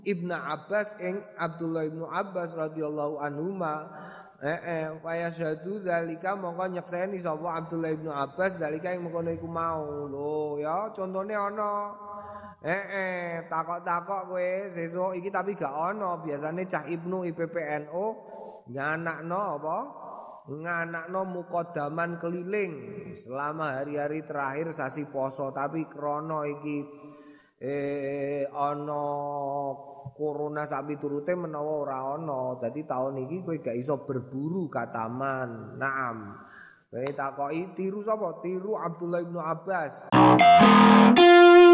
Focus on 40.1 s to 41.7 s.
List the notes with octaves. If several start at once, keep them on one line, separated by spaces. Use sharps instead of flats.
B1
F2 F5
G#3 B3
F4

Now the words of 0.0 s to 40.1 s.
Ibnu Abbas ing Abdullah Ibnu Abbas radhiyallahu anhuma Eh eh syadu dalika mongko nyekseni sapa Abdullah Ibnu Abbas dalika yang mengkono iku mau lho ya contone ana Eh eh takok-takok kowe sesuk iki tapi gak ana biasane cah Ibnu IPPNO nganakno apa? Nganakno mukodaman keliling selama hari-hari terakhir sasi poso tapi krono iki eh ana corona sapi turute menawa ora ana dadi taun iki kowe gak iso berburu ka taman naam Kowe takoki tiru sapa? Tiru Abdullah bin Abbas.